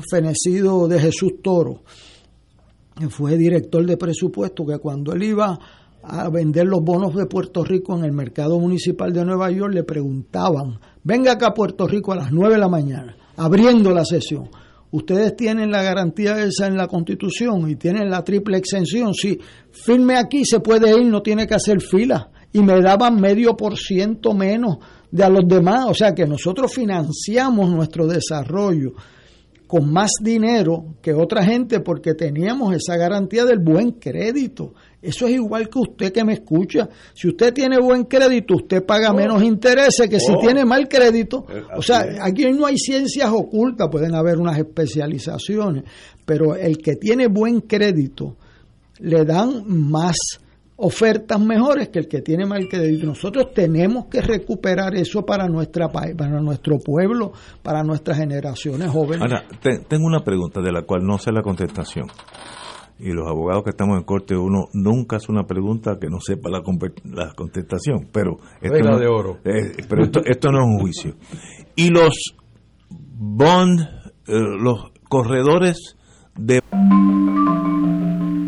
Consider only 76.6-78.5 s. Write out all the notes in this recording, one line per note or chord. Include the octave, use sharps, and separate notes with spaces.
G3
D4 C6
D4
D4
D6
F3 C6
D4
F3
F3
D4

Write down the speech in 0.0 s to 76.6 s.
Fenecido de Jesús Toro, que fue director de presupuesto, que cuando él iba a vender los bonos de Puerto Rico en el mercado municipal de Nueva York, le preguntaban, venga acá a Puerto Rico a las 9 de la mañana, abriendo la sesión. Ustedes tienen la garantía esa en la Constitución y tienen la triple exención. Si firme aquí, se puede ir, no tiene que hacer fila. Y me daban medio por ciento menos de a los demás. O sea que nosotros financiamos nuestro desarrollo con más dinero que otra gente porque teníamos esa garantía del buen crédito. Eso es igual que usted que me escucha. Si usted tiene buen crédito, usted paga oh. menos intereses que si oh. tiene mal crédito. Eh, o sea, aquí no hay ciencias ocultas, pueden haber unas especializaciones, pero el que tiene buen crédito le dan más ofertas mejores que el que tiene mal crédito. Nosotros tenemos que recuperar eso para nuestra para nuestro pueblo, para nuestras generaciones jóvenes. Ahora, tengo una pregunta de la cual no sé la contestación. Y los abogados que estamos en corte, uno nunca hace una pregunta que no sepa la, la contestación. Pero esto, no, de oro. Eh, pero esto, no es un juicio. Y los bond, eh, los corredores de